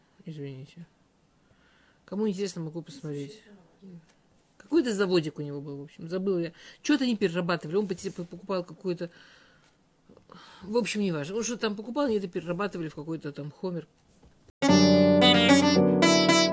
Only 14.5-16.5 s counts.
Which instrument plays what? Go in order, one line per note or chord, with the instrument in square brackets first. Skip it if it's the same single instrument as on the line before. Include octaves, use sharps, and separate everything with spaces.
[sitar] C#4
[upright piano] F#2 D3 G3 [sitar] D4
[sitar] B3
A#3
C#4
D4
[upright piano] D3 F#3 B3 D4 A#4
[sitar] E4
E4